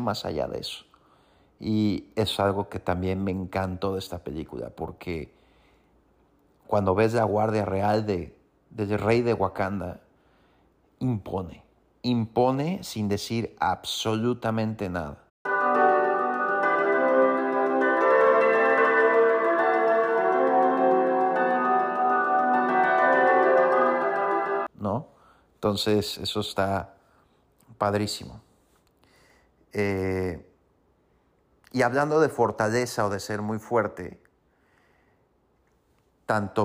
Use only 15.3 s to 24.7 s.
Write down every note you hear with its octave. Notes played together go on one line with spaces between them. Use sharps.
D4 G4 B4
B3
G3 F#4 A4
G3
G3
B3
D4
G3
E4 G4 B4
G3
C4
C4
G3
E4
G3
C4
C4 B4 D5
E4 A4 C5
A3
A4 C5
A3
A3 E5
C4 D5
A3 C5
B4 D5
A3
A3
A3
E4
E4
E4 F#5 A5
A3
A3
A3
F#3
C4
F#3
C4
F#3
F#3
E4
F#3
B3 F#5 A5
B3
G3
G3
B3
D4
B3
B3
F#3 F#5 A5
F#3 E5 G5
E4 D5 F#5
C4 B4 D5
F#3 G4 B4
C4 F#4 A4
E4 G4
F#3 G4
B3 G4
E4
G3
G3
E4
G3